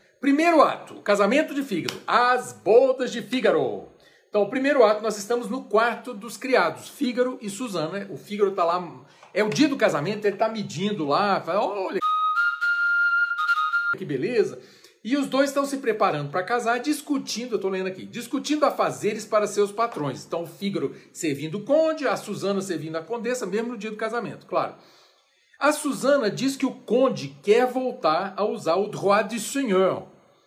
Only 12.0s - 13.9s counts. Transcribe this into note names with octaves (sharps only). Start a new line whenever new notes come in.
D#6
F6
F6
D#6
F6
D#6
F6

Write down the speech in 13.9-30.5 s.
que beleza. E os dois estão se preparando para casar, discutindo, eu estou lendo aqui, discutindo afazeres para seus patrões. Então, o Fígaro servindo o conde, a Susana servindo a condessa, mesmo no dia do casamento, claro. A Susana diz que o conde quer voltar a usar o droit de seigneur,